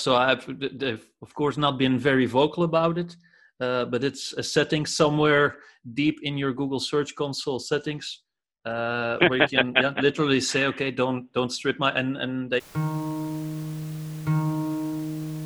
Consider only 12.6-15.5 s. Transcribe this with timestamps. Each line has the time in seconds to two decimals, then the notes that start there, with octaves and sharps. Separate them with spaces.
12.75 D#3
14.27 D#3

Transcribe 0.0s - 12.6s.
So I've, they've of course not been very vocal about it, uh, but it's a setting somewhere deep in your Google Search Console settings uh, where you can yeah, literally say, okay, don't don't strip my and and they